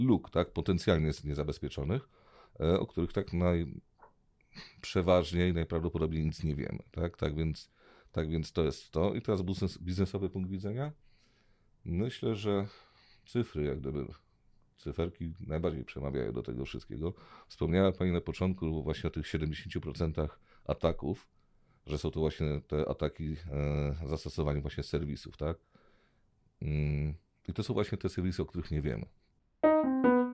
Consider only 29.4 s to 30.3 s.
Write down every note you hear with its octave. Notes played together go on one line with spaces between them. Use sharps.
D#4
C4
B3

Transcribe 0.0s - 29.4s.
luk, tak, potencjalnie niezabezpieczonych, e, o których tak naj, przeważnie i najprawdopodobniej nic nie wiemy, tak, tak więc, tak więc to jest to. I teraz biznes, biznesowy punkt widzenia. Myślę, że cyfry jak gdyby cyferki najbardziej przemawiają do tego wszystkiego. Wspomniała Pani na początku właśnie o tych 70% ataków, że są to właśnie te ataki e, zastosowania właśnie serwisów, tak? Mm, I to są właśnie te serwisy, o których nie wiemy.